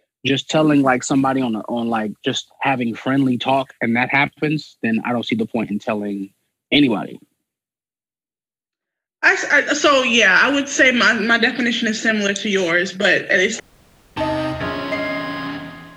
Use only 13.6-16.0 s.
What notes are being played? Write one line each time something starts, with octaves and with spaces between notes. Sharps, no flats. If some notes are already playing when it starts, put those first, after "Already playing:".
E2 C3 D#4 D#5 A5
A#1 E2 C#4 C6 G#6
D#5 C7